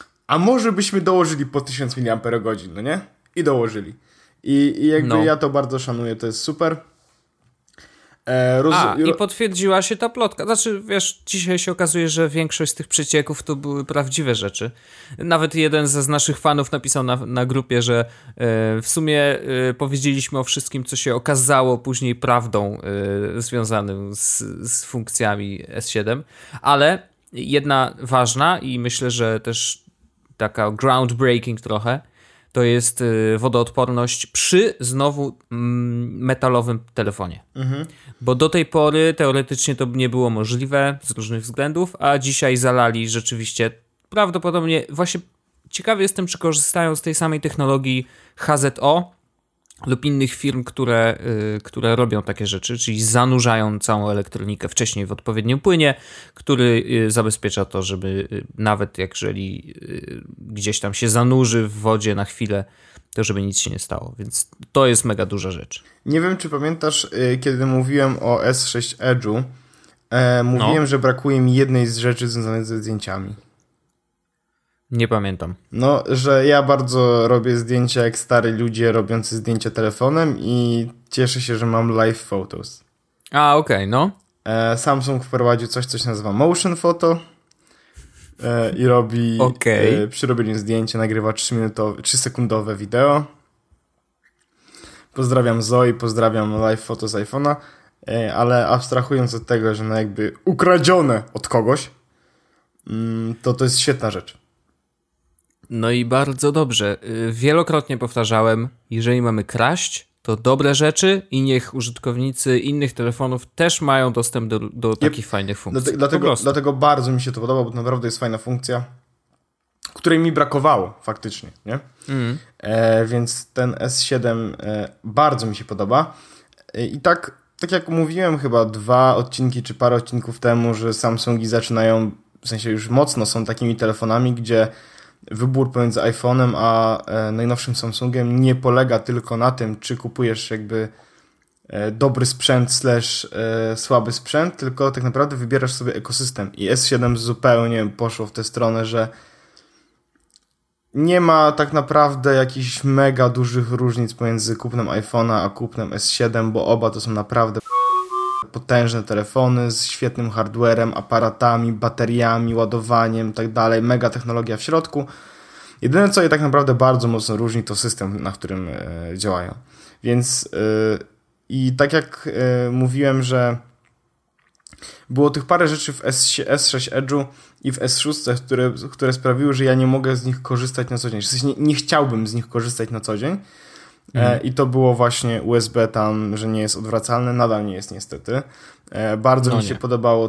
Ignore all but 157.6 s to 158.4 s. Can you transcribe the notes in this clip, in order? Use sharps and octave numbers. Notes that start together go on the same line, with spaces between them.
E6
B4 C#6 D#6
F#4
F#4 C6 D6